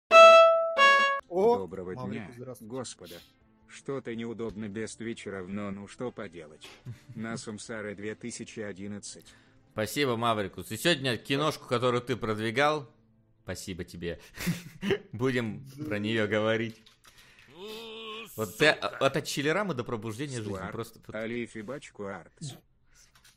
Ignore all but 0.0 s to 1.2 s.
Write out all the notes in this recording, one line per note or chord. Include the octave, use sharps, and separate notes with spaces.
E5
C#5